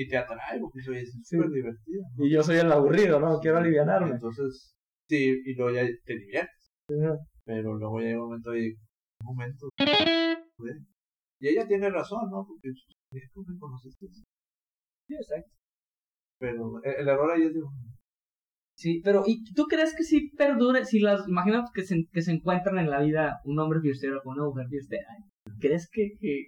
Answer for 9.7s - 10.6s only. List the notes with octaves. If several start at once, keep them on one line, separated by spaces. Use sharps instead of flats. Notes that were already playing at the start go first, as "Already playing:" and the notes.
C#4
D4
G#4
D#4
E4